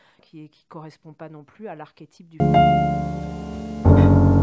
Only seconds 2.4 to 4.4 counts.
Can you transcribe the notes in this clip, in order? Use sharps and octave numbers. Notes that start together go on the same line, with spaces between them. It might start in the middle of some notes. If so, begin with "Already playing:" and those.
Already playing: D2 D3 F3 G#3 F5
F5
F#1 F#2 D3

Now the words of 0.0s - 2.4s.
qui ne correspond pas non plus à l'archétype du